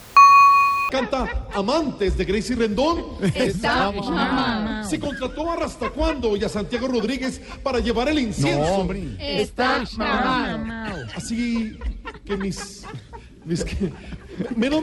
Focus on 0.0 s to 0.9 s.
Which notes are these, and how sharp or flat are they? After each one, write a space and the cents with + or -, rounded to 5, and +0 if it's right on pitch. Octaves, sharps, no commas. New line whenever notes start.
C#6 +15